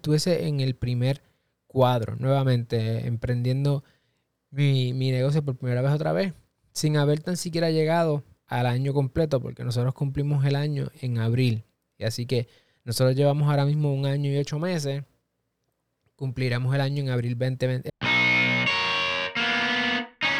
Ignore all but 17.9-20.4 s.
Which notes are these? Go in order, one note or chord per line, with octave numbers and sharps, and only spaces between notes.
B1 D#4
A#4 C#5
A#3 B3
C#4 D#4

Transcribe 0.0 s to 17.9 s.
estuviese en el primer cuadro, nuevamente emprendiendo mi, negocio por primera vez otra vez, sin haber tan siquiera llegado al año completo, porque nosotros cumplimos el año en abril. Y así que nosotros llevamos ahora mismo un año y ocho meses. Cumpliremos el año en abril 2020,